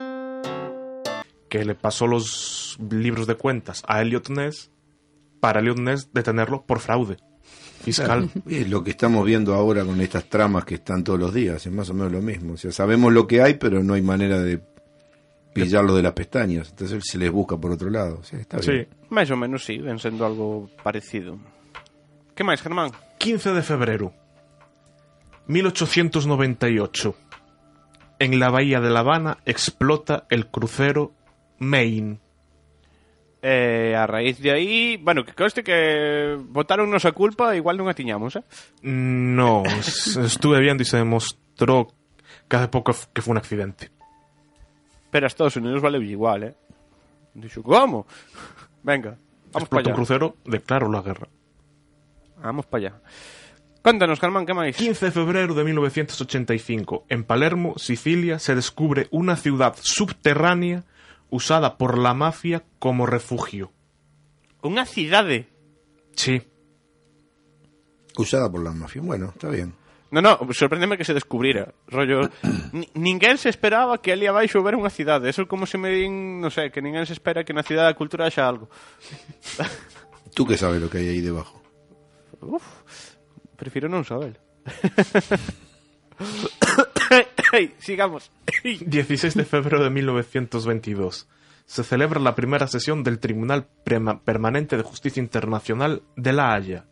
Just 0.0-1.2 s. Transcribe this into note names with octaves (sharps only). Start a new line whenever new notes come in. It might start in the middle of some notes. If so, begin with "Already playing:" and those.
Already playing: C4
F#2 D3 F#3
A2 D4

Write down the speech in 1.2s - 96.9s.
que le pasó los libros de cuentas a Elliot Ness para Elliot Ness detenerlo por fraude. Fiscal. Claro, Es lo que estamos viendo ahora con estas tramas que están todos los días, es más o menos lo mismo. O sea, sabemos lo que hay, pero no hay manera de pillarlo de las pestañas. Entonces se les busca por otro lado. O sea, está bien. Sí. Máis ou menos sí, ven sendo algo parecido. Que máis, Germán? 15 de febrero 1898 En la bahía de La Habana explota el crucero Maine. Eh, a raíz de aí, bueno, que conste que botaron a culpa, igual non a tiñamos, eh? No, es- estuve viendo y se demostró que hace poco f- que fue un accidente. Pero a Estados Unidos vale igual, eh? Dixo, como? Venga, vamos para un allá. crucero, declaro la guerra. Vamos para allá. Contanos, Germán, que máis? 15 de febrero de 1985, en Palermo, Sicilia, se descubre una ciudad subterránea usada por la mafia como refugio. Unha cidade. Sí, Usada por la mafia. Bueno, está bien. No, no, sorpréndeme que se descubrira. Rollo, ni, ninguén se esperaba que ali abaixo houbera unha cidade. Eso é como se me din, non sei, que ninguén se espera que na cidade da cultura haxa algo. Tú que sabes lo que hay ahí debajo. Uf, prefiro non saber. Hey, sigamos. 16 de febrero de 1922. Se celebra la primera sesión del Tribunal Prema- Permanente de Justicia Internacional de La Haya,